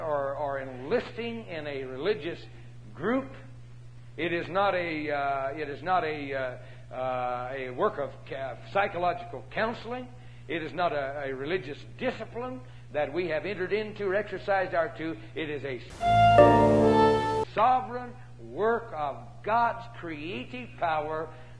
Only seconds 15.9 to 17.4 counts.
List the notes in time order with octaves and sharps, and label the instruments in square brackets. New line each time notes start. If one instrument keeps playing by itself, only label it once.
[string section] A1 F5
[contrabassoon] D2 [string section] A#3 [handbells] D5
[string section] A4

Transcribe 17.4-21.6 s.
sovereign work of God's creative power